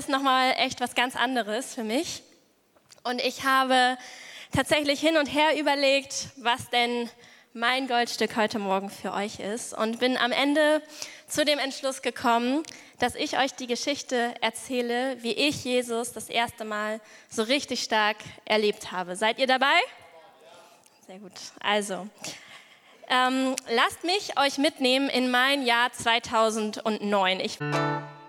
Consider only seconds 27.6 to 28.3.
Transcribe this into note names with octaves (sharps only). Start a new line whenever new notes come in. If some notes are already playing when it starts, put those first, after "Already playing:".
Already playing: D3
E3 A3 D4 A4